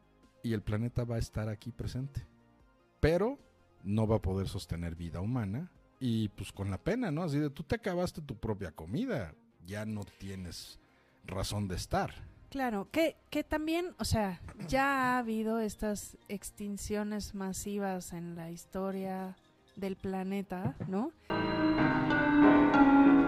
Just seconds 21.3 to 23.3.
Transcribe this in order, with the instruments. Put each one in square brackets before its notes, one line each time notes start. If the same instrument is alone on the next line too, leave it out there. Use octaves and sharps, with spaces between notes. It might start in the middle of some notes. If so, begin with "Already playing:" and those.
Already playing: [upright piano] A2 E3 G3 [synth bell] D#4
[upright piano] C#2 C3 D#3
[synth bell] D4
[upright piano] E2 B2 G#3 C4 E4
[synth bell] C#4
[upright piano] E3 G#3 B3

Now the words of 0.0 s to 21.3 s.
y el planeta va a estar aquí presente. Pero no va a poder sostener vida humana y pues con la pena, ¿no? Así de tú te acabaste tu propia comida, ya no tienes razón de estar. Claro, que, que también, o sea, ya ha habido estas extinciones masivas en la historia del planeta, ¿no?